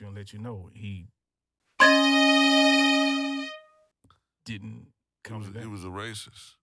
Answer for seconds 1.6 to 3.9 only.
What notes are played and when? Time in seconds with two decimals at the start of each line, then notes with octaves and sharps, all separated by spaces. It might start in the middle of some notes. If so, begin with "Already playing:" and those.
1.80 C#4 D#5 C6 G#6 A6